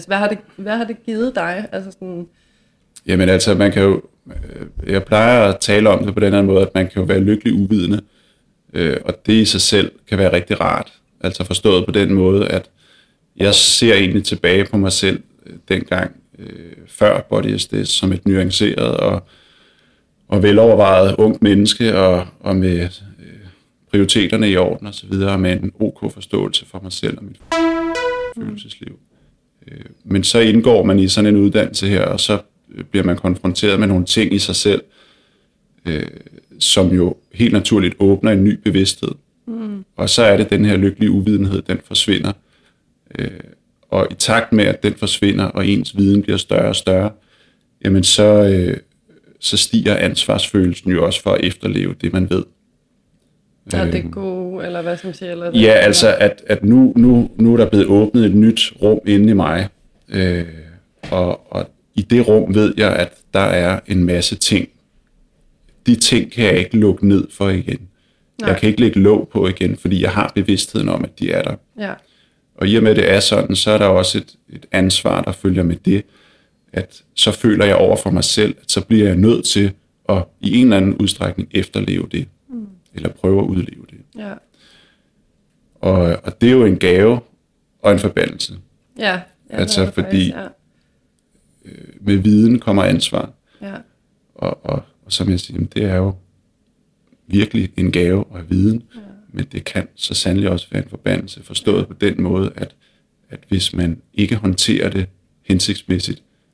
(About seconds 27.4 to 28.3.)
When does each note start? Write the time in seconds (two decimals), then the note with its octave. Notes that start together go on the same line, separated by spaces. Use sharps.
27.52 E4
27.95 B4